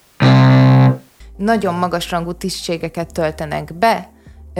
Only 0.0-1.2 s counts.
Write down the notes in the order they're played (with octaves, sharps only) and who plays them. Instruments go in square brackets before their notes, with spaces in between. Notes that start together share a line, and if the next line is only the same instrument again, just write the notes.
[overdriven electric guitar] C2 C3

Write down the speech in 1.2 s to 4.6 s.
nagyon magas rangú tisztségeket töltenek be,